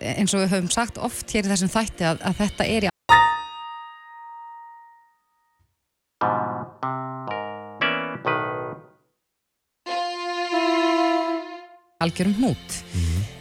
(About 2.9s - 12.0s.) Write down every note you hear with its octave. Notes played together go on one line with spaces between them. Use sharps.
A#5 D#6 A6 A#6
G#2 B2 D3 F3 G3
C3
G#2 A#4
E3 A#3 B3 C#4 D5 E5
B1 A2 D#3 B4
F4
E4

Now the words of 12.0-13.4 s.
algjörum hút. Mm -hmm.